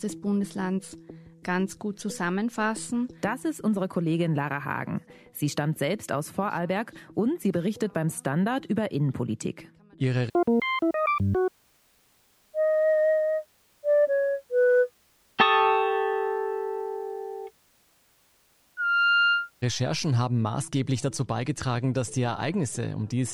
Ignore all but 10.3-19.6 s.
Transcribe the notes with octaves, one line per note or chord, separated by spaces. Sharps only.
F4
A#3
C6
E4
D#5
D6
G2
F#4
D#5
D5
C#5
B4
G4 A4 A5 C#6 D#6
F6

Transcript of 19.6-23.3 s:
Recherchen haben maßgeblich dazu beigetragen, dass die Ereignisse, um die es